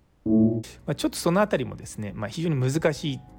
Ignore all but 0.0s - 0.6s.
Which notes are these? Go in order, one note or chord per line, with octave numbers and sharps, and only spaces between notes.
A2
A#2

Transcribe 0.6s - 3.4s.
まあ、ちょっとその辺りもですね、まあ、非常に難しい